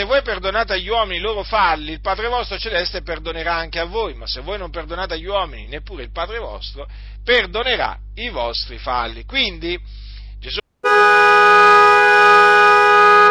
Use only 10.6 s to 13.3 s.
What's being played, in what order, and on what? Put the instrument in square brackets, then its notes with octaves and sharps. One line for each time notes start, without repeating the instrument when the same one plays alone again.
[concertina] G#4 B4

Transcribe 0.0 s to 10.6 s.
voi perdonate agli uomini i loro falli, il Padre vostro celeste perdonerà anche a voi, ma se voi non perdonate agli uomini, neppure il Padre vostro perdonerà i vostri falli. Quindi Gesù